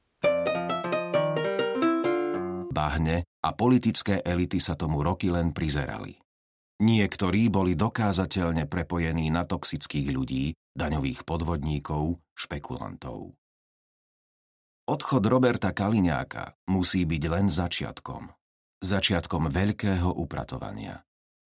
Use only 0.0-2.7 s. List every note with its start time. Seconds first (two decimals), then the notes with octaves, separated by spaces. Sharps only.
0.24 F2 D5
0.47 D#5
0.55 F3
0.69 E5
0.84 F3
0.92 D#5
1.14 D#3 D5
1.36 A#4
1.44 G3
1.59 A#4
1.75 C4
1.82 E4
2.04 D3 F4
2.34 F#2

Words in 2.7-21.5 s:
bahne a politické elity sa tomu roky len prizerali. Niektorí boli dokázateľne prepojení na toxických ľudí, daňových podvodníkov, špekulantov. Odchod Roberta Kaliňáka musí byť len začiatkom. Začiatkom veľkého upratovania.